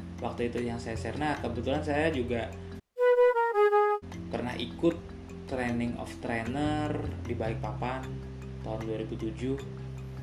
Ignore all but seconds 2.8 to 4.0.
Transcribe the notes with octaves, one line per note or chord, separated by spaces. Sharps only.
B4
B4
A#4
G#4
G#4